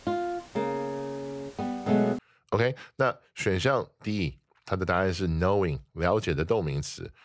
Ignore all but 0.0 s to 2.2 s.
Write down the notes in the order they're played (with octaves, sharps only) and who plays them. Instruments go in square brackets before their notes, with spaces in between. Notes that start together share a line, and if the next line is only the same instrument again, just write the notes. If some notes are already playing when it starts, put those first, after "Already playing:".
[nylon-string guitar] F4
C#3 A#3
G3 B3
B2 F#3 G#3 A3 B3